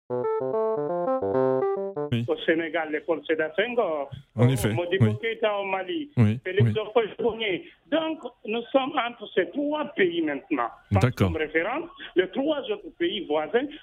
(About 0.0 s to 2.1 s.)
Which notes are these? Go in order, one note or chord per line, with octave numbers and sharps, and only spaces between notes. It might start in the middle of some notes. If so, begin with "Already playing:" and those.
B2
A4
C3
A3
D3
F3
C4
G2
C3
G4
G3
D3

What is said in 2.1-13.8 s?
au Sénégal, l'école Seda Senghor, au Modibo Keita au Mali, Félix oui. Donc, nous sommes entre ces trois pays maintenant. Comme référence, les trois autres pays voisins,